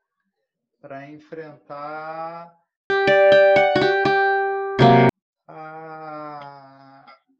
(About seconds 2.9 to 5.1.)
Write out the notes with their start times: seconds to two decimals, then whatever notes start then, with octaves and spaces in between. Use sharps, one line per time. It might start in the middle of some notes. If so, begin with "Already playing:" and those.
Already playing: G4
3.07 D5
3.32 G5
3.56 F#5
3.76 F#4
3.81 G4
4.05 G4
4.79 C3 F#3 A#3